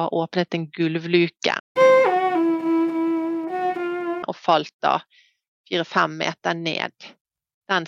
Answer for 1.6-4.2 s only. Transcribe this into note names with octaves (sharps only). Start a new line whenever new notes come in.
C5
F#4
E4
E4
E4
F#4
F4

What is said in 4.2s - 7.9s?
og falt da fire-fem meter ned. Den